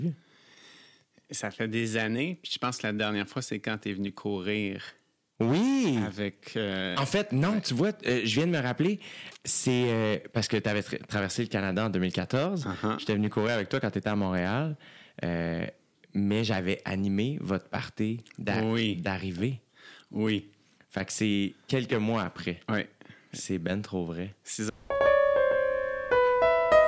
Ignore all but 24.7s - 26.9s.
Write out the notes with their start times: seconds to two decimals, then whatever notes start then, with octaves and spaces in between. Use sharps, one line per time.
24.90 C#5
25.01 C#5
25.06 D5
25.36 C5
25.51 C5
26.11 B4
26.42 E5
26.72 D#5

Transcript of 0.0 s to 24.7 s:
vu? Ça fait des années. Puis je pense que la dernière fois, c'est quand tu es venu courir Oui! avec. euh, En fait, non, tu vois, euh, je viens de me rappeler, c'est euh, parce que tu avais traversé le Canada en 2014. Uh-huh. J'étais venu courir avec toi quand tu étais à Montréal, mais j'avais animé votre party Oui. d'arrivée. oui. Fait que c'est quelques mois après. Oui. C'est ben trop vrai. Six